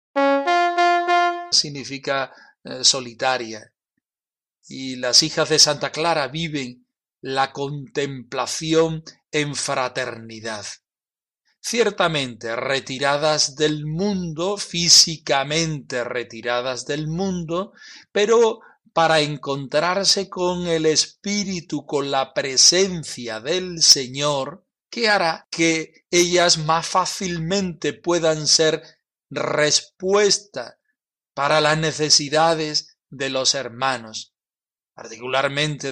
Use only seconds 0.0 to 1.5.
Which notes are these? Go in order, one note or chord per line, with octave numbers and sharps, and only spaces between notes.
C#4
F4
F4
F4